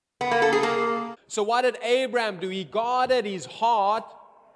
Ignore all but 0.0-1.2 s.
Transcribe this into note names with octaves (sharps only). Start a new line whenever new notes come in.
B3
A#3
A4
G#4
A#3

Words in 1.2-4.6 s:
So, what did Abraham do? He guarded his heart